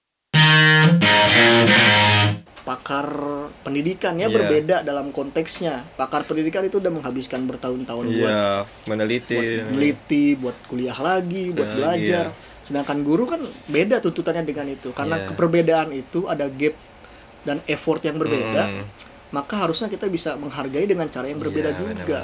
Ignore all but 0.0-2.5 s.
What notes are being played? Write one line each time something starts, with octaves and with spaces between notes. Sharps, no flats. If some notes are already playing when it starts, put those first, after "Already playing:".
D#3
G#2
G#2
A#2
G#2
A#2
G#2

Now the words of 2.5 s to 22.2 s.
pakar pendidikan ya Iya. berbeda dalam konteksnya pakar pendidikan itu udah menghabiskan bertahun-tahun buat Iya, buat meneliti. meneliti buat kuliah lagi buat Kuliah belajar lagi, sedangkan guru kan beda tuntutannya dengan itu karena Iya. keperbedaan itu ada gap dan effort yang berbeda Mm. maka harusnya kita bisa menghargai dengan cara yang berbeda Iya, juga benar-benar.